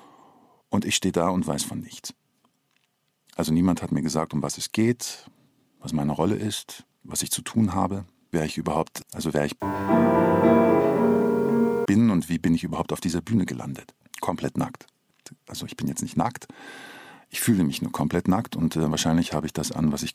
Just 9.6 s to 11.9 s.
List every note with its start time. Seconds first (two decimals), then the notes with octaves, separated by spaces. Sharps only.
9.62 G2
9.88 F3 A#3 E4 G4
10.15 G2
10.41 F3 A#3 E4 G4
10.66 C#3
10.93 G3 A#3
11.20 C#3
11.47 G3 A#3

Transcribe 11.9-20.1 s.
bin und wie bin ich überhaupt auf dieser Bühne gelandet. Komplett nackt. Also ich bin jetzt nicht nackt. Ich fühle mich nur komplett nackt und äh, wahrscheinlich habe ich das an, was ich